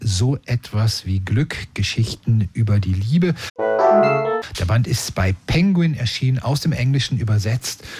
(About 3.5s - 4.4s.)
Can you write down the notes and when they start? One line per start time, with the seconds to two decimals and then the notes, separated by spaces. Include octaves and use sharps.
3.59 A2 B4
3.79 E4 F#4 G4 A4
3.91 G#3 A3
4.02 C#3 F5 E6 C7
4.25 A#3 A4